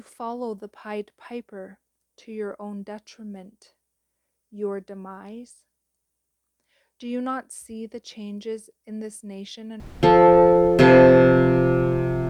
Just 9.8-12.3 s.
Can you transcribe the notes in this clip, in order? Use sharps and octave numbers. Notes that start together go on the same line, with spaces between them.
F3 A4
C3 F3 B4 A5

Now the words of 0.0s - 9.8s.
follow the Pied Piper to your own detriment, your demise? Do you not see the changes in this nation and